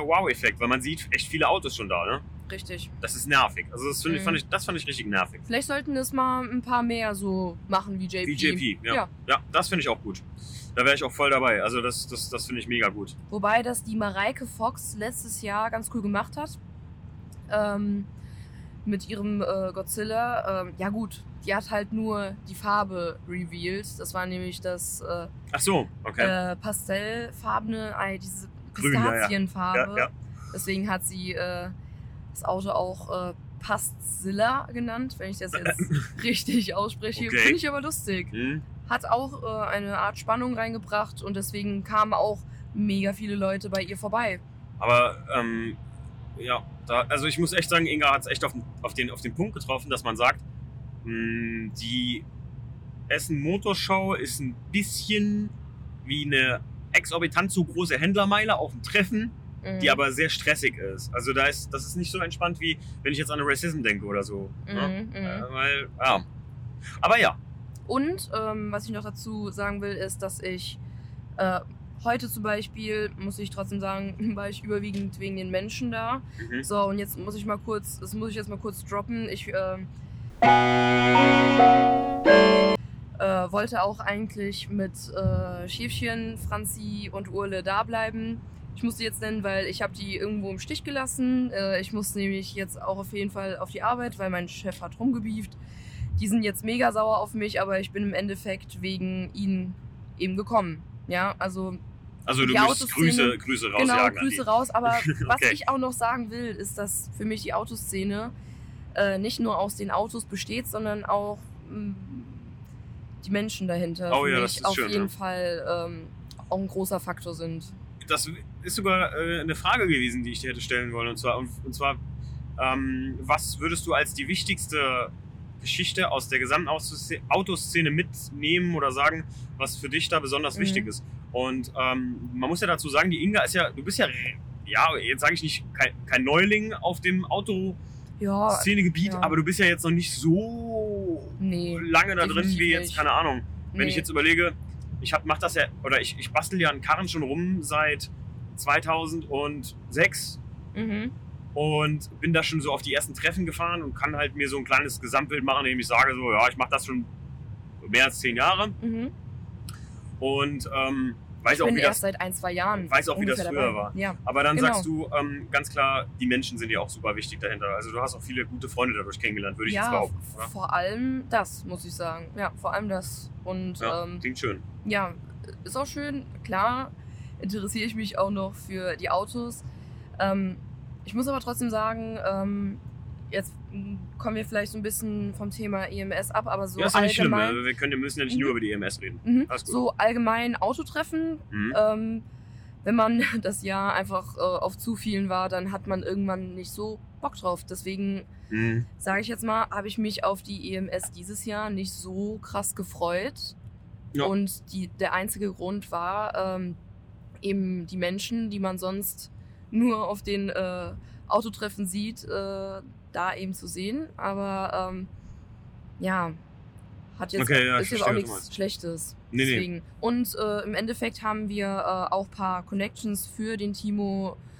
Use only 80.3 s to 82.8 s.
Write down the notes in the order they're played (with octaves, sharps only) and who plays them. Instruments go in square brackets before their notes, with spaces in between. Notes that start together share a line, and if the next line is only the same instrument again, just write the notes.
[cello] B2 B3 [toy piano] F5 G#5
[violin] C#4 [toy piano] A#5
[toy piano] A#4 F5 F#5
[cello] G3 [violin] A3 C6 [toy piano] E4 C#5 D5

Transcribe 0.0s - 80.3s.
Wow-Effekt, weil man sieht echt viele Autos schon da, ne? Richtig. Das ist nervig. Also das, find ich, Mhm. fand ich, das fand ich richtig nervig. Vielleicht sollten es mal ein paar mehr so machen wie JP. Wie JP, ja. Ja, Ja. das finde ich auch gut. Da wäre ich auch voll dabei. Also das, das, das finde ich mega gut. Wobei das die Mareike Fox letztes Jahr ganz cool gemacht hat. Ähm, mit ihrem äh, Godzilla. Ähm, ja gut, die hat halt nur die Farbe revealed. Das war nämlich das äh, Ach so, okay. äh, pastellfarbene, äh, diese Grün, ja, ja. Pistazienfarbe. ja, ja. Deswegen hat sie äh, das Auto auch äh, Pastilla genannt, wenn ich das jetzt richtig ausspreche. Okay. Finde ich aber lustig. Hm. Hat auch äh, eine Art Spannung reingebracht und deswegen kamen auch mega viele Leute bei ihr vorbei. Aber ähm, ja, da, also ich muss echt sagen, Inga hat es echt auf, den- auf, den, auf den Punkt getroffen, dass man sagt, mh, die Essen Motorshow ist ein bisschen wie eine exorbitant zu große Händlermeile auf dem Treffen, Mhm. die aber sehr stressig ist. Also da ist, das ist nicht so entspannt wie wenn ich jetzt an eine Racism denke oder so. Ne? Mhm, mhm. Äh, weil, ja. Aber ja, Und ähm, was ich noch dazu sagen will, ist, dass ich äh, heute zum Beispiel, muss ich trotzdem sagen, war ich überwiegend wegen den Menschen da. mhm. So, und jetzt muss ich mal kurz, das muss ich jetzt mal kurz droppen. Ich ähm,